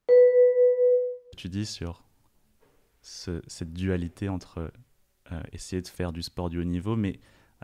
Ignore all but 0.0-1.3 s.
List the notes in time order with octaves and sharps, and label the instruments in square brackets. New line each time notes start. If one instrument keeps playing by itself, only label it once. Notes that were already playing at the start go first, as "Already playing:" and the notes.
[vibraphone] B4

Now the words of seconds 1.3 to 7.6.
tu dis sur cette dualité entre euh, essayer de faire du sport du haut niveau mais